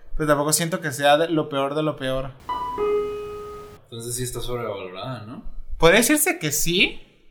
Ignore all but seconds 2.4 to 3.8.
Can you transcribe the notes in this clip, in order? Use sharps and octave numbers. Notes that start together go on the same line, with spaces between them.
B5
G#4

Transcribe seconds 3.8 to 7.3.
Entonces sí está sobrevalorada, ¿no? Podría decirse que sí.